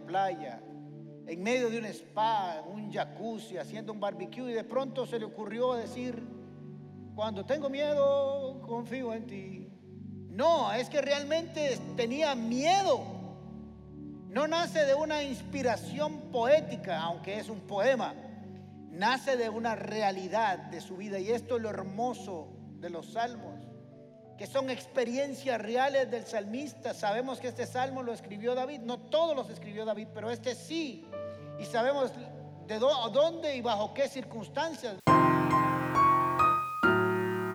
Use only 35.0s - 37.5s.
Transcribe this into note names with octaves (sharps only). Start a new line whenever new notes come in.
F2 C3 D#3 C6
C6
C#6
D#6
A2 F#3 F6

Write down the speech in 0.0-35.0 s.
playa, en medio de un spa, un jacuzzi, haciendo un barbecue y de pronto se le ocurrió decir, cuando tengo miedo, confío en ti. No, es que realmente tenía miedo. No nace de una inspiración poética, aunque es un poema. Nace de una realidad de su vida. Y esto es lo hermoso de los salmos, que son experiencias reales del salmista. Sabemos que este salmo lo escribió David. No todos los escribió David, pero este sí y sabemos de dónde y bajo qué circunstancias